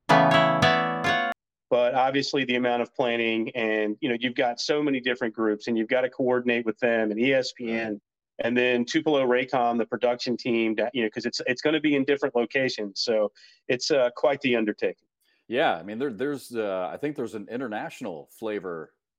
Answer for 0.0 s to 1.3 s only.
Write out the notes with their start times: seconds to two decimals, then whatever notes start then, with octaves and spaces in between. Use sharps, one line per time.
0.09 C#3 E3 A3 B3
0.31 E4 C#5
0.62 B3 E4 C#5 D5 E5
1.04 F4 C#5 F#5